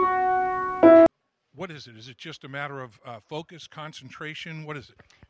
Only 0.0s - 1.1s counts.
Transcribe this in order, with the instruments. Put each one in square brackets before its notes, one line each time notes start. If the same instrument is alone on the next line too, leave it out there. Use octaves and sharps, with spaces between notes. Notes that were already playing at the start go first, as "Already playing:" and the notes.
Already playing: [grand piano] F#4
E4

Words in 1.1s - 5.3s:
what, is it? Is it just a matter of uh, focus, concentration? What is it?